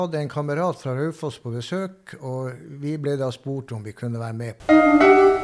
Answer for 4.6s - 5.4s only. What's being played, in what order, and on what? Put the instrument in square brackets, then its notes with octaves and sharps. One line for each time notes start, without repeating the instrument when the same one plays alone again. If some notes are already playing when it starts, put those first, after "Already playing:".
[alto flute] D#4 [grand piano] D#5 F5
[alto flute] D4
[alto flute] G4 [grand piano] E5 F#5
[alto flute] G4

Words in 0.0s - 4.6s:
hadde en kamerat fra Raufoss på besøk, og vi ble da spurt om vi kunne være med